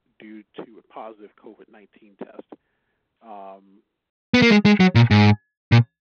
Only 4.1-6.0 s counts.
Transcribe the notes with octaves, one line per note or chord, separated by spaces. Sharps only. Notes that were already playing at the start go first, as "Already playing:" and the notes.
B3
A#3
G#3
G#3
F#3
A#2
G#2
A#2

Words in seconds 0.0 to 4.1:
due to a positive COVID 19 test. Um,